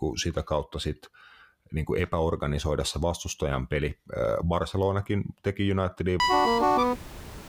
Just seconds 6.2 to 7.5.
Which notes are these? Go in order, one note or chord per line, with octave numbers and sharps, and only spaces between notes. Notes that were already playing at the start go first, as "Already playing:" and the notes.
Already playing: B5
D4 F#4
A#3
D4 F#4
B3 D6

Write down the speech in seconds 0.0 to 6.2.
kuin sitä kautta sitten niin kuin epäorganisoida se vastustajan peli. Barcelonakin teki Unitedin